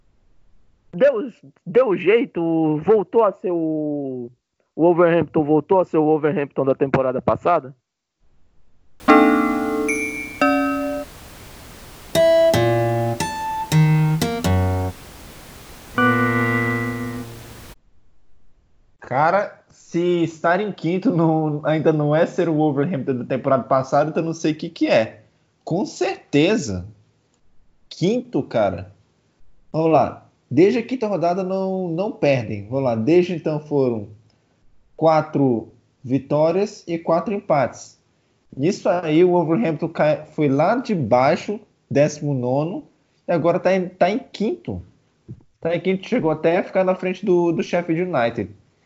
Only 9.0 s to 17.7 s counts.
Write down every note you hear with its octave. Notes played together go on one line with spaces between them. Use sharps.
A#3 C4 D4 D#4 A4
C#7 D7
C#4 D5
E4
A#2
A5
D#3
A#3
F#2
A#2 B3 D6 F#6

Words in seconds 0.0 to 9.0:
deu, deu jeito, voltou a ser o. O Wolverhampton voltou a ser o Wolverhampton da temporada passada?